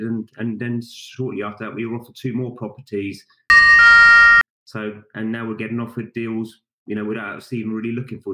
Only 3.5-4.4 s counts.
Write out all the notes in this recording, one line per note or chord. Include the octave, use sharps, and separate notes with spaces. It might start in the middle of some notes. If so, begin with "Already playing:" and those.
Already playing: D6 A#6
F6